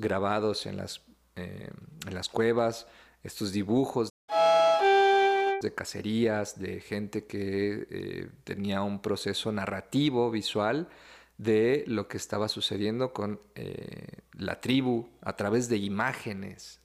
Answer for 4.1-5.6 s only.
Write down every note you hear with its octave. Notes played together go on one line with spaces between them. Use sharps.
E5 G#5
G4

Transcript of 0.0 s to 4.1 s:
grabados en las, eh, en las cuevas, estos dibujos